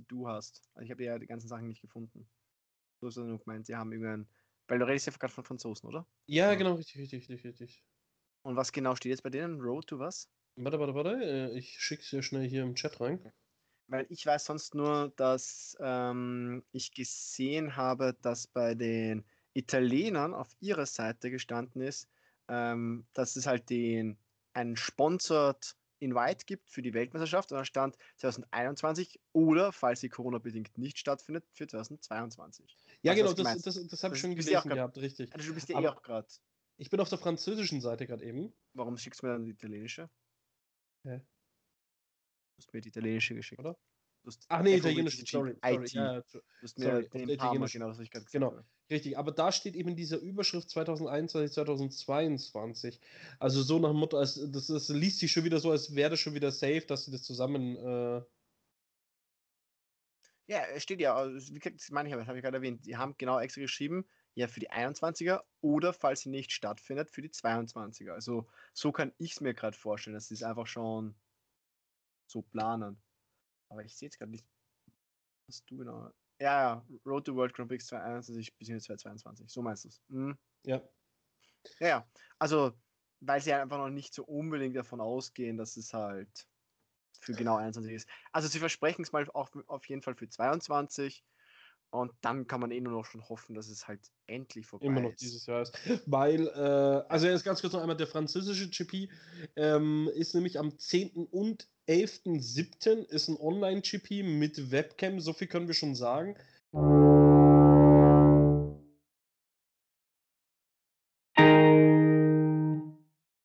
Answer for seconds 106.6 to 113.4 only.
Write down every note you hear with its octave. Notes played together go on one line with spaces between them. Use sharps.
D2 D3
D#3 D#4 G#4 A#4 D#5 A#5